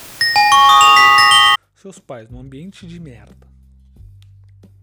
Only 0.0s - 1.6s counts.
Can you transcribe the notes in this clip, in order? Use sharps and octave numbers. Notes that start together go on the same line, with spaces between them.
A#6
G#5
C#6
D#6
F7
B6
A#6
G7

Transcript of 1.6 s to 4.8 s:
seus pais num ambiente de merda.